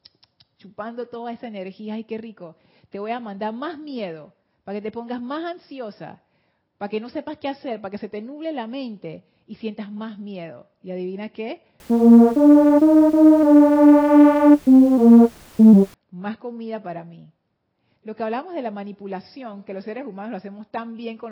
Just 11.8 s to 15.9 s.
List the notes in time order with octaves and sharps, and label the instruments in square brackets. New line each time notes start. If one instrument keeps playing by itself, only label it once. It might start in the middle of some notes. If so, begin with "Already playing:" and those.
[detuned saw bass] A#3
D4
D#4
D#4
D4
C4
A#3
A3
G3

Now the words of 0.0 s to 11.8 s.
chupando toda esa energía. ¡Ay, qué rico! Te voy a mandar más miedo para que te pongas más ansiosa, para que no sepas qué hacer, para que se te nuble la mente y sientas más miedo. Y adivina qué,